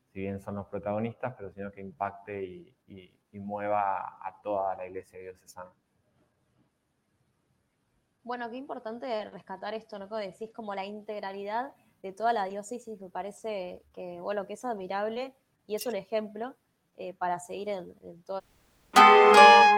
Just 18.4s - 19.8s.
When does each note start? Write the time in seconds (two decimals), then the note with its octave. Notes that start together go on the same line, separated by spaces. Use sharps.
18.96 G#3 B3 G4 A4 C6
19.34 A#4 D5 G#5